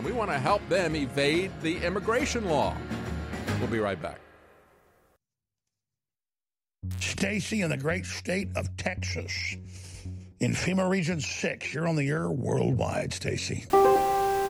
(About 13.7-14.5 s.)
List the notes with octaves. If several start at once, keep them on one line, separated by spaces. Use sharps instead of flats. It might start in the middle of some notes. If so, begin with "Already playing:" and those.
G4
C5
G4